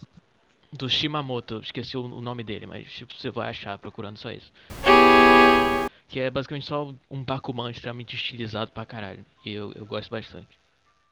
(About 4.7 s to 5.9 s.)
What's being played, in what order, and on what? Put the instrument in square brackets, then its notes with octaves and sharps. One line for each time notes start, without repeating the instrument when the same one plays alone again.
[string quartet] B3 E4 G4 G#4 C#5